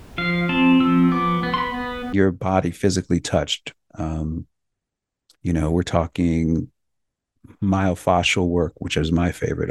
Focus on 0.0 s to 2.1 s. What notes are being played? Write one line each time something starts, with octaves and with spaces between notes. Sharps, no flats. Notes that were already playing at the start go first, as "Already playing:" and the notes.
F3 F5
C4 A5
F3 E6
B3 D6
B3
C6
B5
B3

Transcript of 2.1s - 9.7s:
your body physically touched, um, you know, we're talking myofascial work, which is my favorite.